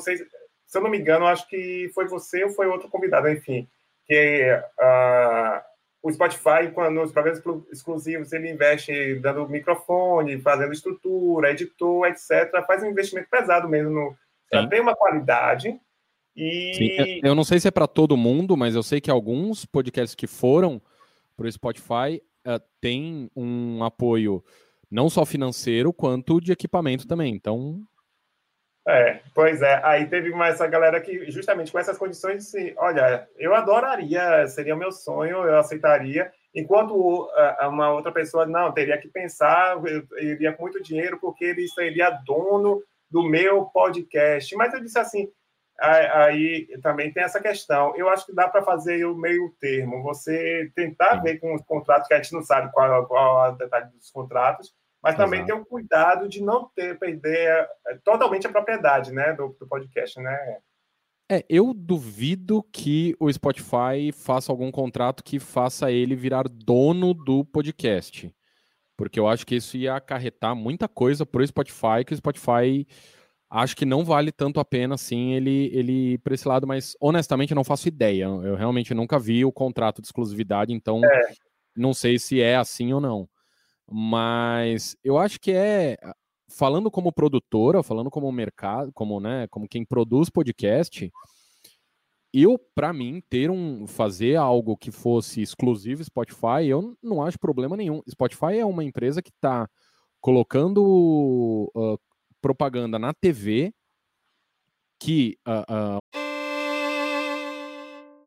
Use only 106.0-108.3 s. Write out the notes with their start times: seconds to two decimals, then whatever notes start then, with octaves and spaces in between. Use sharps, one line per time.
106.13 D4 C5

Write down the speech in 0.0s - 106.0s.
sei, se eu não me engano, acho que foi você ou foi outro convidado, enfim, que uh, o Spotify, quando nos programas exclusivos, ele investe dando microfone, fazendo estrutura, editor, etc. Faz um investimento pesado mesmo para ter uma qualidade. E... Sim, eu não sei se é para todo mundo, mas eu sei que alguns podcasts que foram para o Spotify uh, têm um apoio não só financeiro, quanto de equipamento também. Então. É, pois é. Aí teve mais essa galera que, justamente com essas condições, disse: olha, eu adoraria, seria meu sonho, eu aceitaria. Enquanto uh, uma outra pessoa, não, teria que pensar, eu iria com muito dinheiro, porque ele seria dono do meu podcast. Mas eu disse assim: aí também tem essa questão. Eu acho que dá para fazer o meio termo, você tentar ver com os contratos, que a gente não sabe qual, qual é o detalhe dos contratos, mas também Exato. ter o cuidado de não ter, perder é, totalmente a propriedade né, do, do podcast, né? É, eu duvido que o Spotify faça algum contrato que faça ele virar dono do podcast. Porque eu acho que isso ia acarretar muita coisa para o Spotify, que o Spotify acho que não vale tanto a pena assim ele ele para esse lado, mas honestamente eu não faço ideia. Eu realmente nunca vi o contrato de exclusividade, então é. não sei se é assim ou não. Mas eu acho que é falando como produtora, falando como mercado, como né, como quem produz podcast, eu para mim ter um fazer algo que fosse exclusivo Spotify, eu não acho problema nenhum. Spotify é uma empresa que está colocando uh, propaganda na TV que a, a,